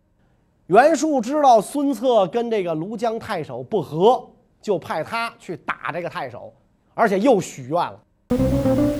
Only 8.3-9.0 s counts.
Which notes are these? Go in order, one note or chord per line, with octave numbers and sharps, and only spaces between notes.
B3
C2 C4
C#4
A#2 C4
D4